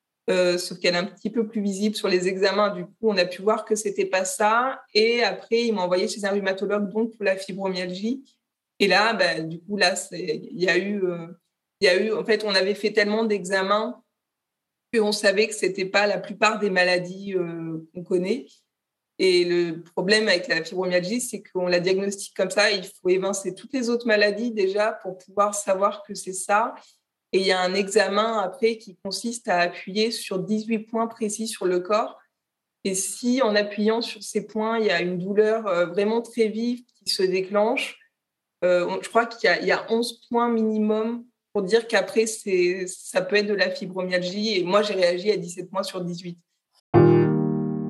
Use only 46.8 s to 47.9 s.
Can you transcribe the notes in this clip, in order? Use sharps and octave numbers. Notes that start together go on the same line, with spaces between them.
A#2 D#3 G3 A#3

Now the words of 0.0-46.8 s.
sauf qu'elle est un petit peu plus visible sur les examens. Du coup, on a pu voir que c'était pas ça. Et après, il m'a envoyé chez un rhumatologue donc pour la fibromyalgie. Et là, ben, du coup, là, il y a eu, euh, il y a eu, en fait, on avait fait tellement d'examens qu'on savait que c'était pas la plupart des maladies euh, qu'on connaît. Et le problème avec la fibromyalgie, c'est qu'on la diagnostique comme ça. Il faut évincer toutes les autres maladies déjà pour pouvoir savoir que c'est ça. Et il y a un examen après qui consiste à appuyer sur 18 points précis sur le corps. Et si en appuyant sur ces points, il y a une douleur euh, vraiment très vive qui se déclenche, euh, je crois qu'il y, a 11 points minimum pour dire qu'après, ça peut être de la fibromyalgie. Et moi, j'ai réagi à 17 mois sur 18.